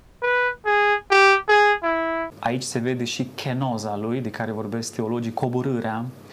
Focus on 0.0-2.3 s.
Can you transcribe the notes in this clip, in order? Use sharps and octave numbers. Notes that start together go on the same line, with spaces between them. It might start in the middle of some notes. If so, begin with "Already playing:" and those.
B4
G#4
G4
G#4
E4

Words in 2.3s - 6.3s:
Aici se vede și chenoza lui, de care vorbesc teologii, coborârea.